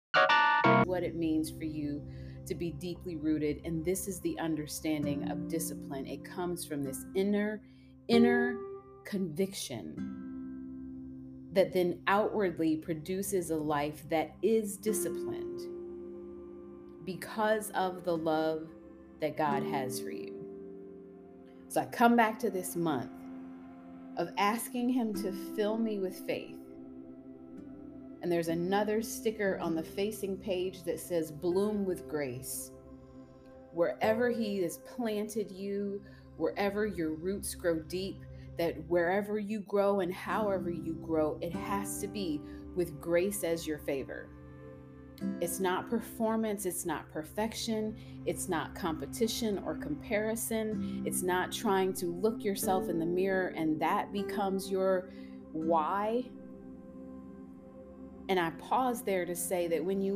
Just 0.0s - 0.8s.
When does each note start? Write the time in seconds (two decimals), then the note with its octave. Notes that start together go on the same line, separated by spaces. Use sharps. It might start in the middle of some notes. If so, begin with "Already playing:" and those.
0.14 C#5 D#5 F#5 D6 F6 F#6
0.29 A5 A#5 D6 F#6 A6 A#6
0.64 C2 A#3 E4 A#4 C#6 C#7